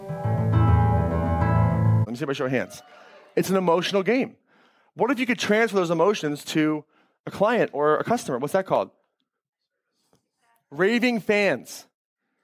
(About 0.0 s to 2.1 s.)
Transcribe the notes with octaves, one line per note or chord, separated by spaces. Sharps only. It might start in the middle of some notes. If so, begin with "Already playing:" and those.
Already playing: G3
E3
A2
A2
E2 E4
E2
G3
E3
E2
E2
A2 E4
F3
A2
F3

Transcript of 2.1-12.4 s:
Let me see by show of hands. It's an emotional game. What if you could transfer those emotions to a client or a customer? What's that called? Raving fans.